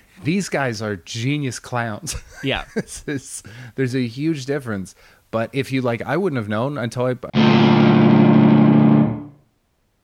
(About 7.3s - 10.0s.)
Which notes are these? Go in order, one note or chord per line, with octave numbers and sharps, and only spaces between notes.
D2 A#2